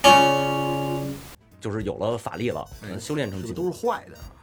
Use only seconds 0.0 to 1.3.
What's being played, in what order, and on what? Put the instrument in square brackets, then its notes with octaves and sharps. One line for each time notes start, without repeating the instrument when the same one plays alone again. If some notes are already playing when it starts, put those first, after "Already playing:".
[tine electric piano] C#3 D5 [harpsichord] C#4 [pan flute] F4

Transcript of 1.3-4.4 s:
就是有了法力了，呃修炼成精是不是都是坏的？